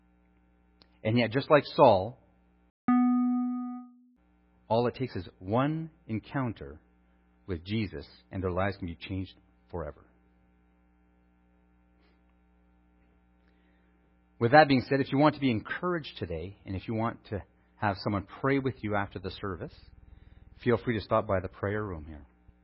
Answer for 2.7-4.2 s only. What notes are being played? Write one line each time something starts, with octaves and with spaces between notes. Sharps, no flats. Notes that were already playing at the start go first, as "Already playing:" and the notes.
B3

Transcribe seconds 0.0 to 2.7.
And yet, just like Saul,